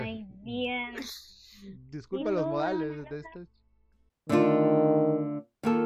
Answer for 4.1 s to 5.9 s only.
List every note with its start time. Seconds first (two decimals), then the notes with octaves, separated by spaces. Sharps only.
4.29 D3 D#3 A3 D4 F4
5.63 D#3 A#3 F4 A4